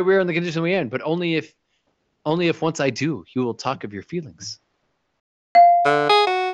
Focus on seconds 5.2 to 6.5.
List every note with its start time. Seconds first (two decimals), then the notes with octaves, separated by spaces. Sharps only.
5.55 F5
5.85 D3
6.09 G#4
6.27 F#4